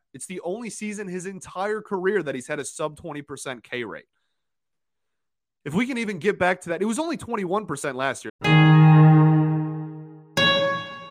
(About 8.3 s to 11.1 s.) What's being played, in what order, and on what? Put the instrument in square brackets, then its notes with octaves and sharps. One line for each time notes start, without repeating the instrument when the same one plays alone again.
[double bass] D#3 [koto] G#4
[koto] C#5